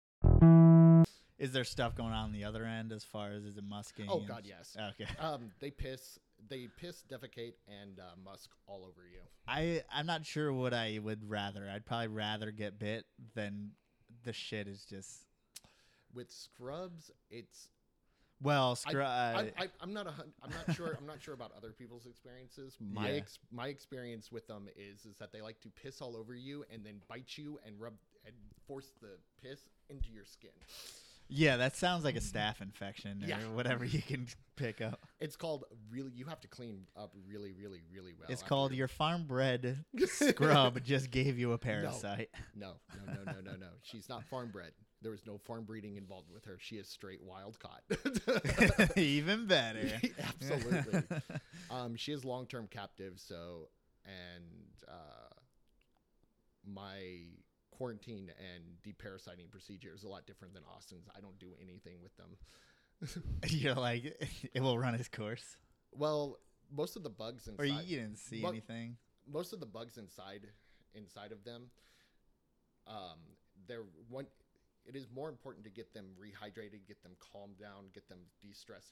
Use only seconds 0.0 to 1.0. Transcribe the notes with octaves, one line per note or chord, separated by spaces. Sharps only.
E1
E3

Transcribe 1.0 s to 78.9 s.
is there stuff going on, on the other end as far as is it musking Oh God, yes. okay Um, they piss, they piss, defecate, and uh, musk all over you. I I'm not sure what I would rather. I'd probably rather get bit than the shit is just With scrubs, it's well uh, I, I, I'm not a, I'm not sure. I'm not sure about other people's experiences. My Yeah. ex, my experience with them is is that they like to piss all over you and then bite you and rub and force the piss into your skin. yeah, that sounds like a staph infection or Yeah. whatever you can pick up. It's called really. You have to clean up really, really, really well. It's called you're- your farm bred scrub just gave you a parasite. No, no, no, no, no, no. She's not farm bred. There was no farm breeding involved with her. She is straight wild caught. Even better. Absolutely. um, she is long term captive, so and uh, my quarantine and deparasiting procedure is a lot different than Austin's. I don't do anything with them. You're like it will run its course. Well, most of the bugs inside Or you, didn't see anything. most of the bugs inside inside of them um they're one it is more important to get them rehydrated get them calmed down get them de-stressed